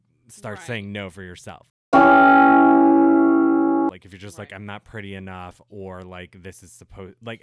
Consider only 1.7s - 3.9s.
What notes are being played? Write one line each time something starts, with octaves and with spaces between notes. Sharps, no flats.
E3 C#4 E4 G4